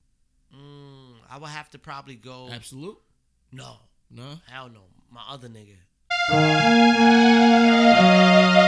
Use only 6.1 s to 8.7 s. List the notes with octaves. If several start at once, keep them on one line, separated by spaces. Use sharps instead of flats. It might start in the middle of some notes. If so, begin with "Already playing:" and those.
Already playing: F5
D#3 G#5
A#3 G#5
A#3 F#5
F5
D#5
F#3